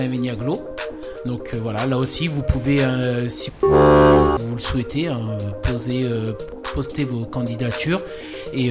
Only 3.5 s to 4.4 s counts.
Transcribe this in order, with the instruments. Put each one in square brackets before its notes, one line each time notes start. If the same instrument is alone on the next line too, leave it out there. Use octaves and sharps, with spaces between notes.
[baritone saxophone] D2 [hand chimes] G4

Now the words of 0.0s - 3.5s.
Ameniaglo. Donc voilà, là aussi vous pouvez, si